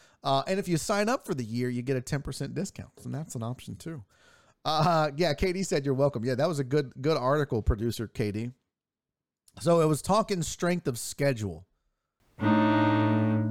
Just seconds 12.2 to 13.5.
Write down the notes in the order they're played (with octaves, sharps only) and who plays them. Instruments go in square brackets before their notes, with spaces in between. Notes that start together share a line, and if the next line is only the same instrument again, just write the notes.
[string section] A2 [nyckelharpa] D4 D#4